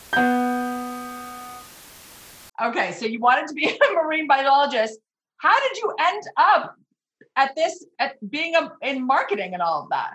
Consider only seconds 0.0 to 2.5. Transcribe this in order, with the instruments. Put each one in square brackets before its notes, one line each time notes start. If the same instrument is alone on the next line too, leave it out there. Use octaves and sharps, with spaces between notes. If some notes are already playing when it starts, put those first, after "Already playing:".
[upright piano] B3 G6